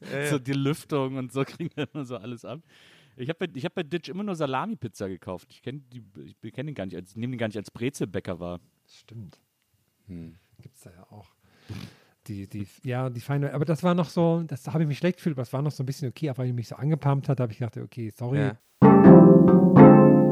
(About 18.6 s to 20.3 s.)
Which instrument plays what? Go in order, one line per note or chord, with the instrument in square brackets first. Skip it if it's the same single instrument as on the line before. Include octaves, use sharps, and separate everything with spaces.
[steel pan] C#3 G3 A3 G4 A4
D#3 F3 G3 C4 E4
F#3
D3 G#3 C4 F4 A4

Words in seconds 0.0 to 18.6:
so die Lüftung und so kriegen wir immer so alles ab. Ich habe bei, ich hab bei Ditch immer nur Salami-Pizza gekauft. Ich kenne die, ich kenn den gar nicht als, nehme den gar nicht als Brezelbäcker wahr. Stimmt. Hm. Gibt es da ja auch. Die, die, ja, die feine, aber das war noch so, das habe ich mich schlecht gefühlt, aber es war noch so ein bisschen okay, aber weil ich mich so angepumpt hat, habe ich gedacht, okay, sorry, Ja.